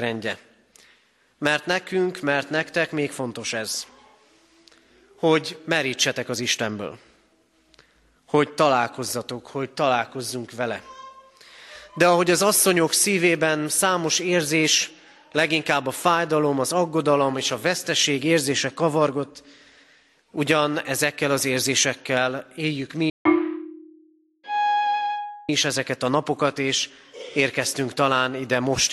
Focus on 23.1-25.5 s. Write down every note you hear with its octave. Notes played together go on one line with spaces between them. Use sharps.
D#4 F4
G#5